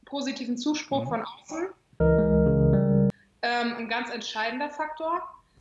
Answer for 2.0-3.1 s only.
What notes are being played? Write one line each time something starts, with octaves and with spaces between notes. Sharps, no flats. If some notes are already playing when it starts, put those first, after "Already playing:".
Already playing: C#2 E3 A#4 D#5
G#3
C#3
G3